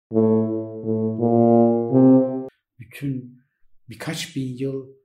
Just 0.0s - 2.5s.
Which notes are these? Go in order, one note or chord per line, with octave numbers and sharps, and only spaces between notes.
A2
A2
A#2
C3